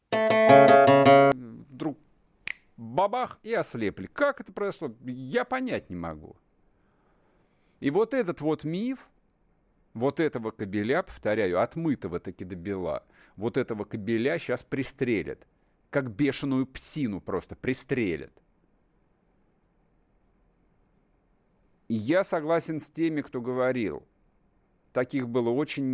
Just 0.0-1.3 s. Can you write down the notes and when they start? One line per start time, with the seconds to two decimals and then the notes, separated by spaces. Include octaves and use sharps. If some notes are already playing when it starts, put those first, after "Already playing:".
0.12 A3
0.30 A3
0.49 C#3
0.68 C#3
0.87 C#3
1.06 C#3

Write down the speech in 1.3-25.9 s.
вдруг бабах и ослепли. Как это произошло? Я понять не могу. И вот этот вот миф, вот этого кобеля, повторяю, отмытого таки до бела, вот этого кобеля сейчас пристрелят. Как бешеную псину просто пристрелят. Я согласен с теми, кто говорил, таких было очень